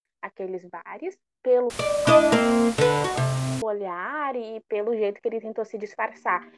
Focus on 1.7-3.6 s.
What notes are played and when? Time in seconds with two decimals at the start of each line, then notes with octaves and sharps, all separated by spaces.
1.79 D5
2.07 D4 E4 D#5
2.32 A#3 C4
2.78 D3 B4
3.04 F#4
3.17 C3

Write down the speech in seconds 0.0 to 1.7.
aqueles bares pelo